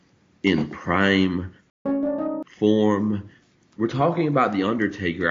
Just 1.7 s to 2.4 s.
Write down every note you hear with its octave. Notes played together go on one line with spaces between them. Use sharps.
A3 C#4 F#4 C#5
D4 D5
D#4 D#5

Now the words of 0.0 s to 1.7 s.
in prime